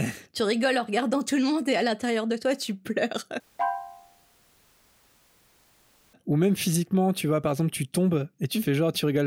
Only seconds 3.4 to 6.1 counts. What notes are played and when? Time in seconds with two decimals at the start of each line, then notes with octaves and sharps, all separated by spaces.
3.59 F5 G5 B5 C6 G6